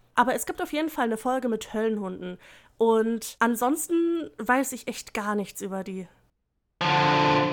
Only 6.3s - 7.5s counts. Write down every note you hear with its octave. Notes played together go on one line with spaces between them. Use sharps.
D3 F3